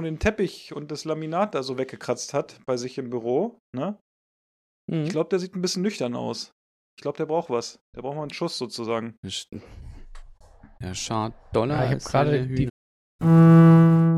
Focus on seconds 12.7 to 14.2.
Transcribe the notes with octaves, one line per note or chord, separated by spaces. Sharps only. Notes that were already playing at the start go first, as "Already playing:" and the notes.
E3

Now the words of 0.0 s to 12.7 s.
den Teppich und das Laminat da so weggekratzt hat bei sich im Büro. Ne? Mhm. Ich glaube, der sieht ein bisschen nüchtern aus. Ich glaube, der braucht was. Der braucht mal einen Schuss sozusagen. Ich- Der Schad Dollar. Ja, ich habe gerade die.